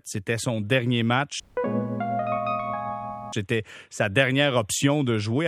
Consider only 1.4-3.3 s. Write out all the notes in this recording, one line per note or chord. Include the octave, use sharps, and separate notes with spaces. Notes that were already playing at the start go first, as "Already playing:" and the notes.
B4
A#2 G#3 B3 C#5
F5
D#5
D#6
C#6
D#6
C#6
G#5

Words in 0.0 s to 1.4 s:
C'était son dernier match.